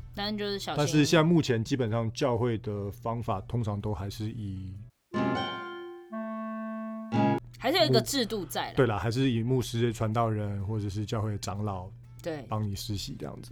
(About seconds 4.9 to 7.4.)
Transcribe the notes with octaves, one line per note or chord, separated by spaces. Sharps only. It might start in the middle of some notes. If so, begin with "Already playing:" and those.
F#2 C3 G#3 F4
F#5 G5
A3
A#2 C#3 G#3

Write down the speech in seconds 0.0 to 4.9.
但就是小。但是现在目前基本上教会的方法通常都还是以，